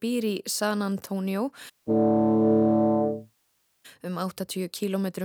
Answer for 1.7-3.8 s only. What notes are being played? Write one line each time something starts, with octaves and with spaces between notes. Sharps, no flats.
A2 D3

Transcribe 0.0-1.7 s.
býr í San Antonio